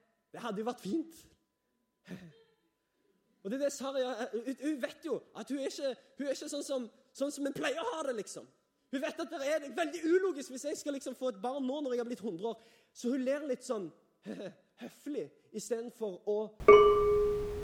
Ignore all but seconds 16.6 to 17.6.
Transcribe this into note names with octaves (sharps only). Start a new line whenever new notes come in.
G#4 C6